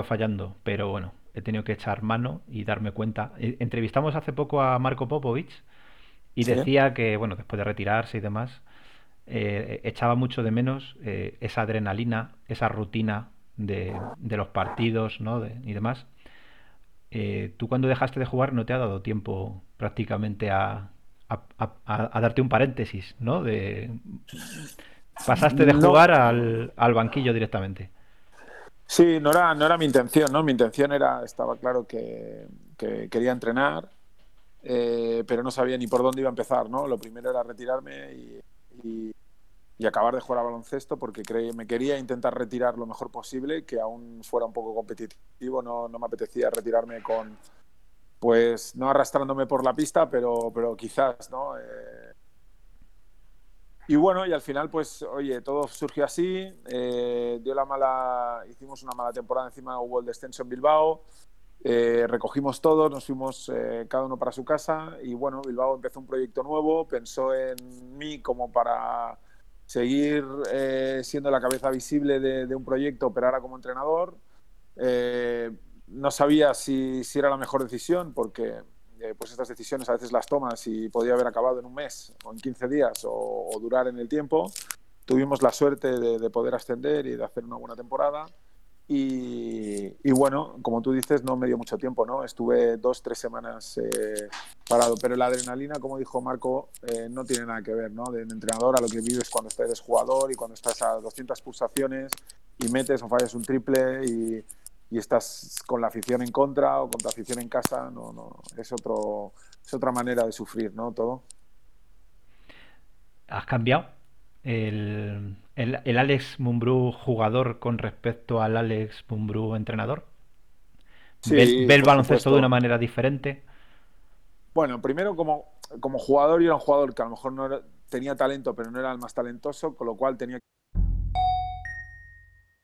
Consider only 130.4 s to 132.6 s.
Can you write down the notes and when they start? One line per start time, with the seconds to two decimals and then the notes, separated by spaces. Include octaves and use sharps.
130.75 F1 B1 E3
131.15 F#5
131.65 A#6